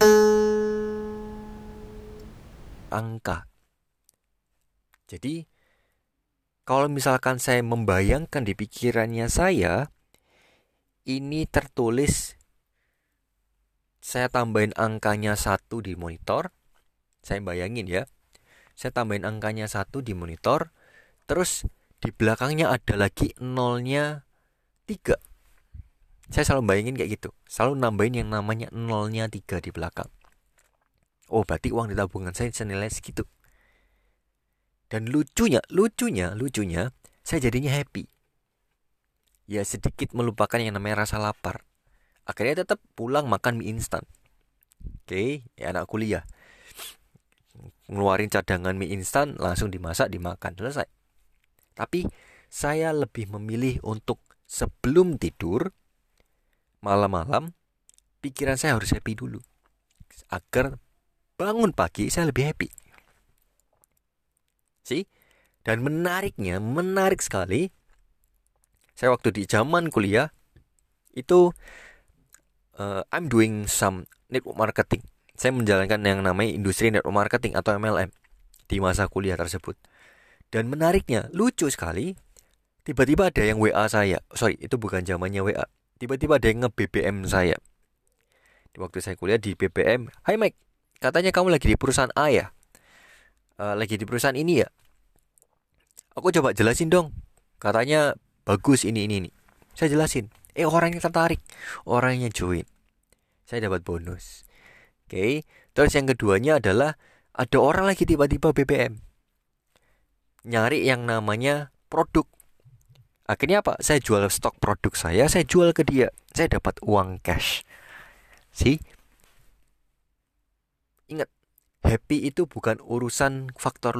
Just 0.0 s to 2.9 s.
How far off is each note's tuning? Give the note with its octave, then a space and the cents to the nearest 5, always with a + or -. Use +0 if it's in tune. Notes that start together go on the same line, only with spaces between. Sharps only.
G#3 +40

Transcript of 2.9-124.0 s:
angka. Jadi kalau misalkan saya membayangkan di pikirannya saya ini tertulis saya tambahin angkanya satu di monitor. Saya bayangin ya saya tambahin angkanya satu di monitor terus di belakangnya ada lagi nolnya tiga saya selalu bayangin kayak gitu. Selalu nambahin yang namanya nolnya tiga di belakang. Oh berarti uang di tabungan saya senilai segitu. Dan lucunya lucunya lucunya saya jadinya happy. Ya sedikit melupakan yang namanya rasa lapar. Akhirnya tetap pulang makan mie instan. Oke ya anak kuliah. Ngeluarin cadangan mie instan langsung dimasak dimakan selesai. Tapi saya lebih memilih untuk sebelum tidur malam-malam pikiran saya harus happy dulu agar bangun pagi saya lebih happy sih dan menariknya menarik sekali saya waktu di zaman kuliah itu uh, I'm doing some network marketing. Saya menjalankan yang namanya industri network marketing atau MLM di masa kuliah tersebut. Dan menariknya, lucu sekali, tiba-tiba ada yang WA saya. Sorry, itu bukan zamannya WA. Tiba-tiba ada yang nge-BBM saya. Di waktu saya kuliah di BBM, Hai Mike, katanya kamu lagi di perusahaan A ya? Uh, lagi di perusahaan ini ya? Aku coba jelasin dong. Katanya bagus ini ini ini. Saya jelasin eh orangnya tertarik orangnya join saya dapat bonus oke okay. terus yang keduanya adalah ada orang lagi tiba-tiba BBM nyari yang namanya produk akhirnya apa? Saya jual stok produk saya saya jual ke dia. Saya dapat uang cash. Sih ingat happy itu bukan urusan faktor